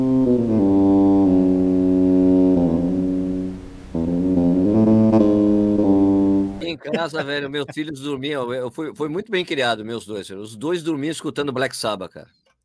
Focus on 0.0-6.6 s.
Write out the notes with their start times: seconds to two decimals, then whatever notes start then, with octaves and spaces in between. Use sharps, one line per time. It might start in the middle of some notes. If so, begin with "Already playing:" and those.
Already playing: C3
0.26 B2
0.38 A#2
0.48 A2
0.59 G2
1.25 F#2
2.56 F2
2.68 E2
2.79 F2
2.89 F#2
3.94 E2
4.06 F2
4.21 F#2
4.36 F2
4.53 F#2
4.65 G#2
4.74 A2
4.86 A2
5.12 A2
5.19 G#2
5.78 G#2
5.84 G2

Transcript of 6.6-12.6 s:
Aqui em casa, velho, meus filhos dormiam. Eu fui, foi muito bem criado, meus dois. velho. Os dois dormiam escutando Black Sabbath, cara.